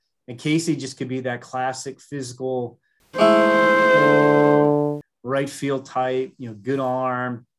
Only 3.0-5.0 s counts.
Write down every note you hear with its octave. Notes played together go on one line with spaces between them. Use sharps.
G#3 A3 E4 C5
D3